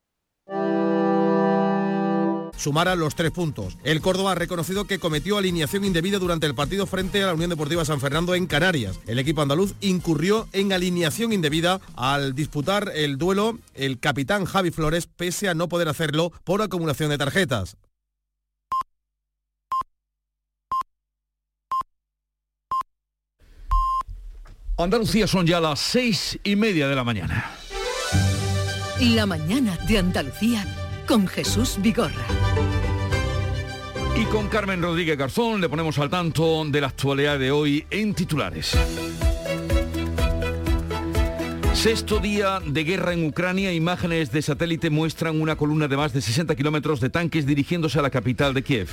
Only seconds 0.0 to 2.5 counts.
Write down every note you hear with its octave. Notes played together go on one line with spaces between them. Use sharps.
E3 G3 G4 D5